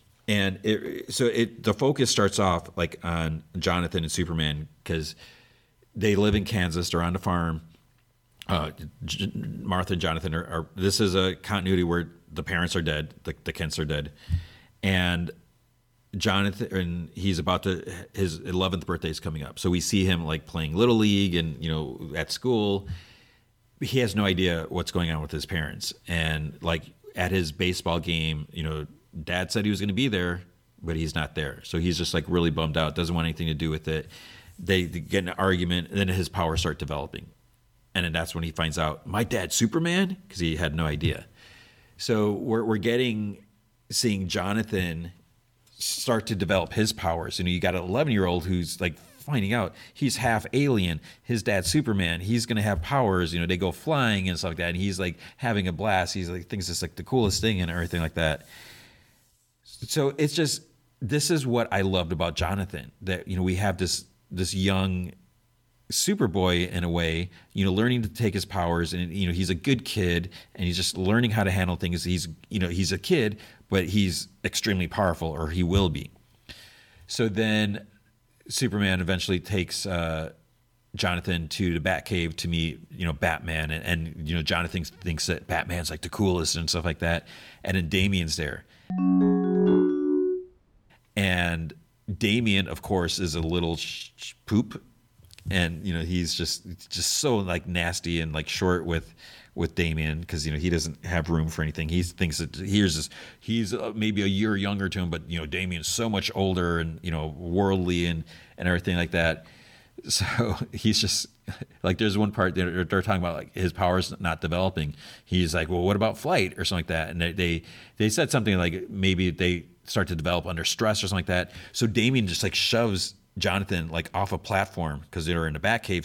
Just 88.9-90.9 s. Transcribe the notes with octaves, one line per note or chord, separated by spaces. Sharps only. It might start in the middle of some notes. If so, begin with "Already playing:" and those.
Already playing: F#3
C#4
F#3 G#4
F#4
G#4
D4 F#4
F#4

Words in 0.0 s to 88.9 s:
And it, so it the focus starts off like on jonathan and superman because they live in kansas they're on the farm uh, J- Martha and Jonathan are, are, This is a continuity where the parents are dead, the, the Kents are dead, and Jonathan and he's about to his 11th birthday is coming up. So we see him like playing little league and you know at school. He has no idea what's going on with his parents, and like at his baseball game, you know, Dad said he was going to be there, but he's not there. So he's just like really bummed out. Doesn't want anything to do with it. They, they get an argument, and then his powers start developing and then that's when he finds out my dad's Superman because he had no idea. So we're we're getting seeing Jonathan start to develop his powers. You know, you got an 11 year old who's like finding out he's half alien. His dad's Superman. He's gonna have powers. You know, they go flying and stuff like that. And he's like having a blast. He's like thinks it's like the coolest thing and everything like that. So it's just this is what I loved about Jonathan. That you know we have this this young Superboy in a way, you know, learning to take his powers and you know, he's a good kid and he's just learning how to handle things. He's you know, he's a kid, but he's extremely powerful or he will be. So then Superman eventually takes uh, Jonathan to the Batcave to meet, you know, Batman and, and you know, Jonathan thinks that Batman's like the coolest and stuff like that. And then Damian's there.